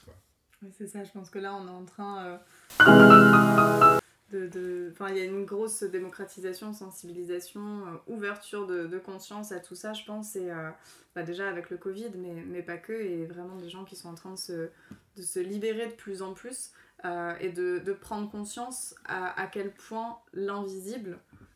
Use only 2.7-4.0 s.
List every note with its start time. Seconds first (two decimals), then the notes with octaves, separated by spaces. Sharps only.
2.80 F#6
2.86 C3 E3 G#3 F6
3.00 F6
3.10 E6
3.33 D#6
3.58 D#6
3.81 E6